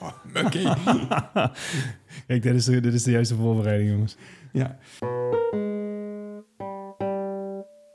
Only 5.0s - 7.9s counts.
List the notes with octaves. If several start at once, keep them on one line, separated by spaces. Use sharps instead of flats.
B2
A#4
G#3
G3
G3